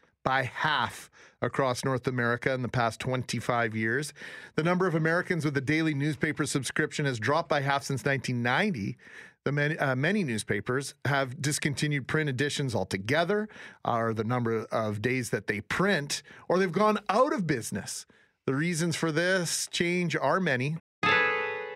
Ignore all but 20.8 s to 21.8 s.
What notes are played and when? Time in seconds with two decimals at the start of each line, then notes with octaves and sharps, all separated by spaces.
21.03 G#4
21.06 A4
21.09 C#5
21.11 B4